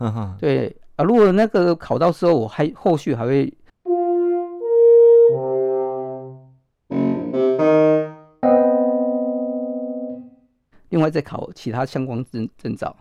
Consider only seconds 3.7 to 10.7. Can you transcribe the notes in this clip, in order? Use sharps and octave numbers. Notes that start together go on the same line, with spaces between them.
F4
A#4
C3
F#1
A#1
C3
D#3
B3 C4 D#5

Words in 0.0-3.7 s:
嗯哼。对啊，如果那个考到时候，我还后续还会